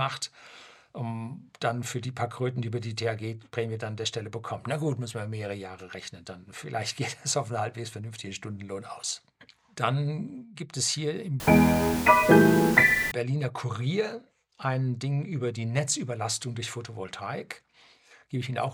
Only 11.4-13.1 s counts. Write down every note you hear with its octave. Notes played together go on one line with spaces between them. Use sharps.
E2 G#3 G#5 D7
D#5 B5 D6 F#6 B6 D#7
A#2 E3 G3 A3 G#4 G6
A6 B6 D7